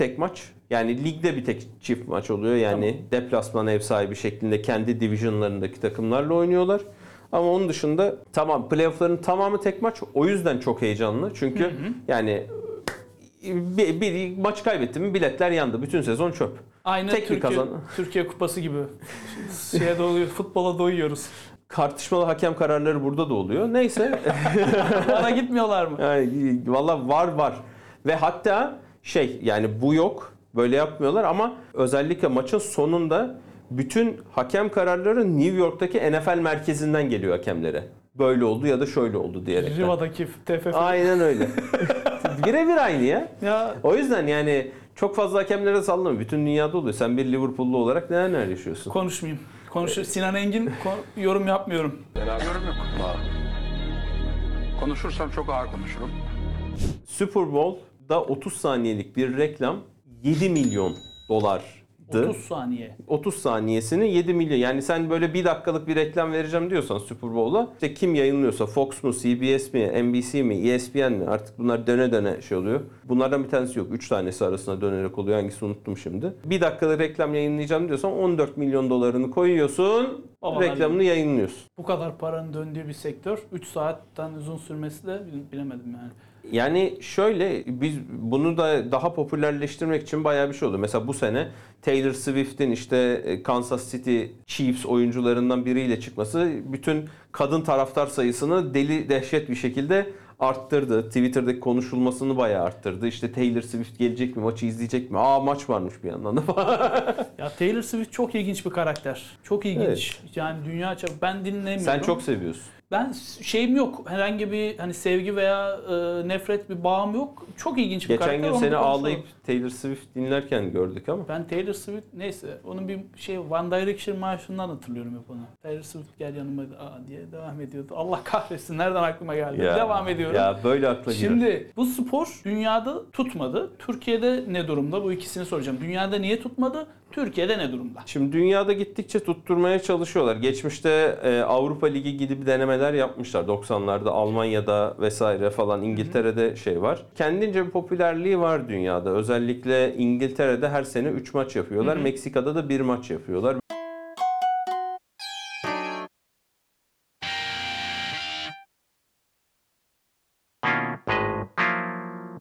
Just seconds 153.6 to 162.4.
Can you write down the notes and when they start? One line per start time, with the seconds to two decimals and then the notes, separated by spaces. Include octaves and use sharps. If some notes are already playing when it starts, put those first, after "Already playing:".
153.70 E4 C6
154.17 F#5 C6 C#6
154.42 F#5
154.67 F#4 C6
155.20 G5 G#5
155.64 F#3 A3 D4 D#4
157.23 F2 A#3 G5
158.13 D#3 F5
160.63 B2 D#3 A#3 C#4 E4 F4
161.07 G#1 A2 G#3 B4 D#5
161.58 F3 F#3 A#3 E4 F4